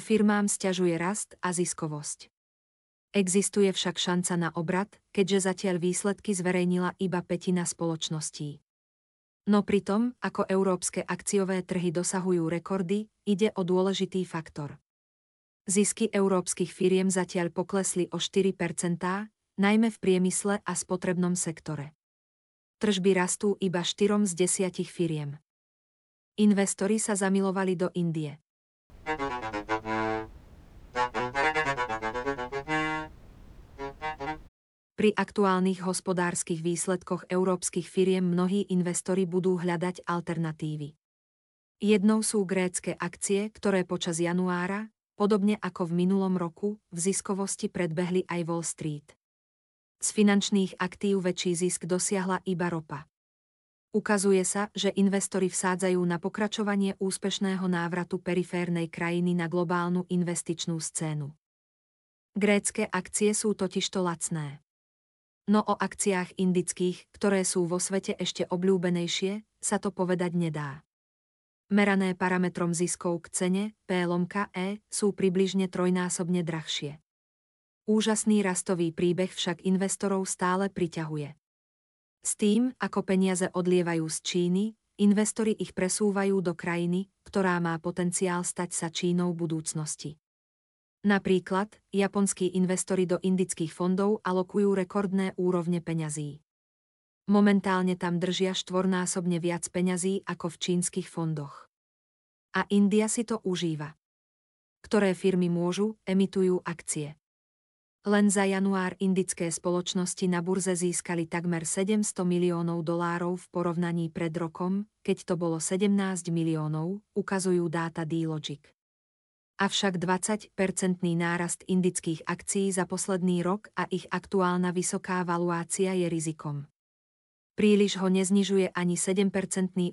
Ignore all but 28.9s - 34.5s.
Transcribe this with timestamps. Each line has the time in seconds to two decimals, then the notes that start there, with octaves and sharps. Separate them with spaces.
29.06 D#3
29.19 C#3
29.30 B2
29.42 A2
29.53 G#2
29.69 A2
29.85 A2
30.96 B2
31.15 A2
31.18 B2
31.35 C#3
31.42 D#3
31.54 D#3
31.66 C#3
31.77 B2
31.89 A2
32.02 A2
32.13 B2
32.25 C#3
32.37 B2
32.52 C#3
32.68 D#3
33.79 C#3
34.02 D#3
34.20 C#3
34.25 D#3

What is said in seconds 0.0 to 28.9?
firmám stiažuje rast a ziskovosť. Existuje však šanca na obrad, keďže zatiaľ výsledky zverejnila iba petina spoločností. No pritom, ako európske akciové trhy dosahujú rekordy, ide o dôležitý faktor. Zisky európskych firiem zatiaľ poklesli o 4%, najmä v priemysle a spotrebnom sektore. Tržby rastú iba 4 z 10 firiem. Investori sa zamilovali do Indie.